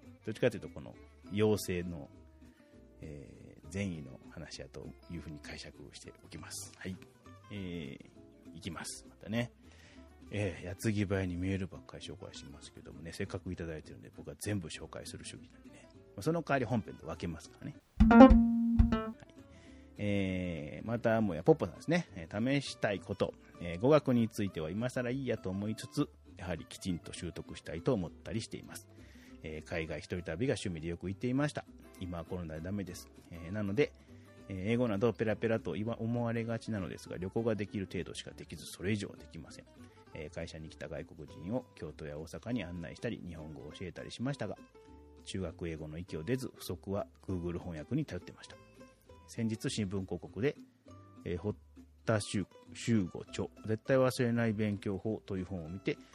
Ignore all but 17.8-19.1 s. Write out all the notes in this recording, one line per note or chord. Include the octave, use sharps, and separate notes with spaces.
A3
A#3
C4
A#3
A#3
A3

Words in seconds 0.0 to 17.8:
どっちかというとこの、妖精の、えー、善意の話やというふうに解釈をしておきます。はい。えー、いきます。またね。えー、矢継ぎ早にメールばっかり紹介しますけどもね、せっかくいただいてるんで、僕は全部紹介する主義なんでね、その代わり本編と分けますからね。